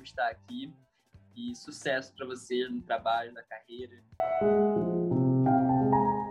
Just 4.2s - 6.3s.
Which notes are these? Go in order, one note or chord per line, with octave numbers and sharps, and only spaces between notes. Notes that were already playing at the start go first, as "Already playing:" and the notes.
Already playing: E5 F#5
G#3
F3
C3
C3 F5 G5
G5 A5
G#3
G#5 A#5